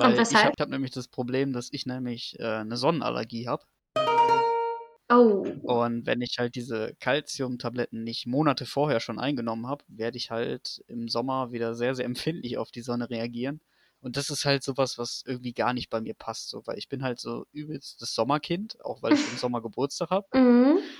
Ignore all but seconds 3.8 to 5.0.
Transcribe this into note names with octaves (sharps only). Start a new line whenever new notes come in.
D#5
A#4
A#4
A#4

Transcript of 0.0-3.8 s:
Weil ich habe hab nämlich das Problem, dass ich nämlich äh, eine Sonnenallergie habe.